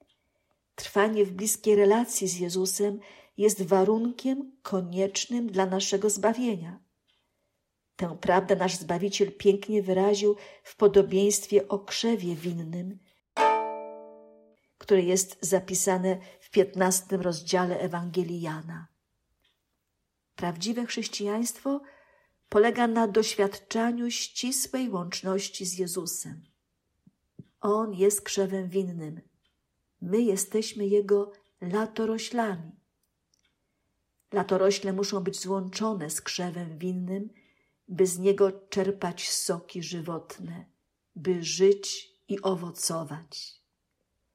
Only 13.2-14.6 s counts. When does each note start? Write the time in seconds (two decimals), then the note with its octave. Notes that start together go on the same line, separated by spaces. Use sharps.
13.37 A3 D#4 A4 D5